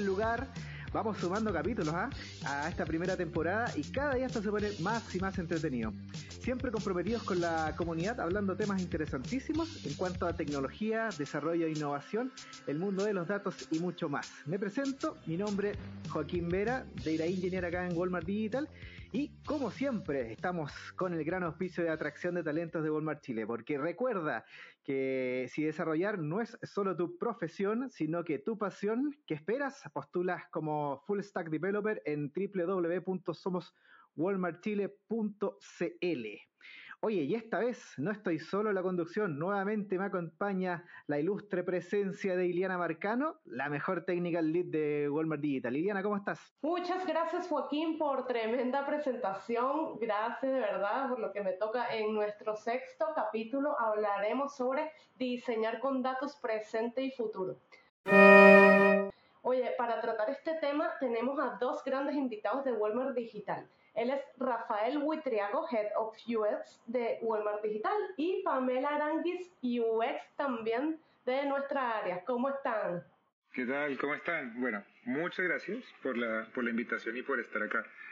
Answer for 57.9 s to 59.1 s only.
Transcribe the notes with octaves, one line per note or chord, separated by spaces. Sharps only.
G3 D#5